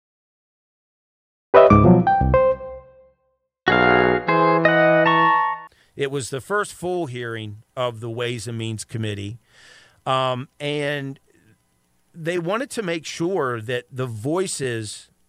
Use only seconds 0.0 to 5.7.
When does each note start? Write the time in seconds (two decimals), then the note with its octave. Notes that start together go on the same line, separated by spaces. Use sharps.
1.54 G4 B4 C#5 D#5 E5
1.70 C#2 G#2 D6
1.83 B2 F3 F#3
2.07 G5
2.21 C2
2.34 C5
3.68 B1 F#4 G#4 F5
4.28 E3 G#4 C5
4.65 D#5 F#5
5.06 A5 A#5 C#6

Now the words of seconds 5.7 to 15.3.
it was the first full hearing of the Ways and Means Committee. Um, and they wanted to make sure that the voices